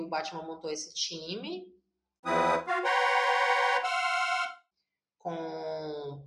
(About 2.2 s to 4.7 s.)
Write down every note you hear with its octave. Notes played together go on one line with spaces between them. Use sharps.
E2 F3 C4 E4 B4 D#6
F4 F#4 F5
B4 C#5 F#5 G5 A#5 C6
F5 F#5 C6 E6 F6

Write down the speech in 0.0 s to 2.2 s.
o Batman montou esse time